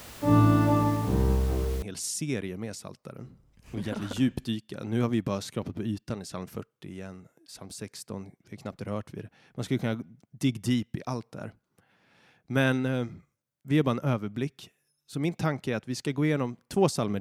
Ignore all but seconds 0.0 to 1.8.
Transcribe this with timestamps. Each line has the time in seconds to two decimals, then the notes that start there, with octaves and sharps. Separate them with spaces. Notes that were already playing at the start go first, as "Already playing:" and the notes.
0.24 A1 D4
1.04 C2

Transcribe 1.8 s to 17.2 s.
hel serie med Saltaren och egentligen djupdyka. Nu har vi bara skrapat på ytan i psalm 40 igen, psalm 16, vi har knappt rört vid det. Man skulle kunna dig deep i allt där. Men eh, vi har bara en överblick. Så min tanke är att vi ska gå igenom två psalmer